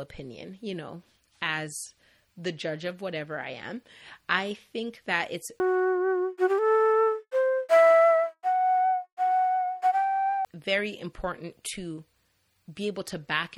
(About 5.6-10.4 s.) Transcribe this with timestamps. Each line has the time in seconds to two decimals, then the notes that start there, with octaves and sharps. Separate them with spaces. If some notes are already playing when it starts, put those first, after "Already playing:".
Already playing: F#4
6.39 F#4
6.49 G4
6.58 A4
7.33 C5
7.70 E5
8.44 F#5
9.19 F#5
9.83 F#5
9.93 G5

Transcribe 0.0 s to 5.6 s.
opinion, you know, as the judge of whatever I am. I think that it's